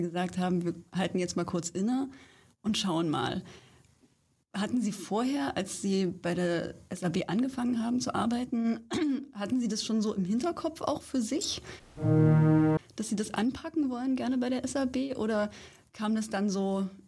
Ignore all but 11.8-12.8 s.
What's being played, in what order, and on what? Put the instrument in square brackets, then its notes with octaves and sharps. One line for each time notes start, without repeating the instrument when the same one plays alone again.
[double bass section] A#2 D#3